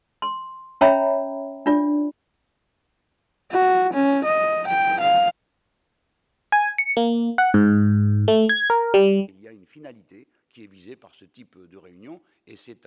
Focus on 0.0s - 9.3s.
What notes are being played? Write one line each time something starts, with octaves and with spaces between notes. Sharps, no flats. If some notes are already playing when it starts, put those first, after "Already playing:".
C6
C#4 C#5 E5 G5 A#5 B5
D4 F4 D5
F#4
C#4
D#5
G5
F5
G#5
C#7
A#3
F#5
G#2
A3
G#6
A#4
G3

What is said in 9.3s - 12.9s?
il y a une finalité qui est visée par ce type de réunion, et c'est